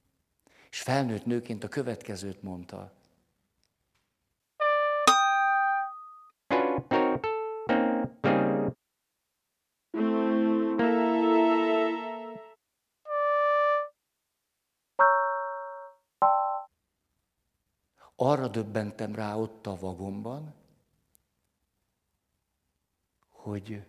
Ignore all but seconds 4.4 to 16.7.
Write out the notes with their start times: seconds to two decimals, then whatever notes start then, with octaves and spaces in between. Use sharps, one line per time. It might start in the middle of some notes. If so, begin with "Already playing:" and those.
4.61 D5
5.07 G5 D#6
6.51 C#4 D4 F4 F#4 B4 G#5
6.91 C4 D#4 F#4 A#4 C#5
7.24 A4
7.69 A#3 C4 C#4 D#4
8.24 C#3 G3 A#3 C4 D#4 G#4
9.94 A3 C4 E4
10.79 A#3 A4 E5 A#5
13.08 D5
14.99 C#5 A#5 C#6 E6 F6 G6
16.22 D5 G5 A5 C6 E6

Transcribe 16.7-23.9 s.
Arra döbbentem rá ott a vagomban, hogy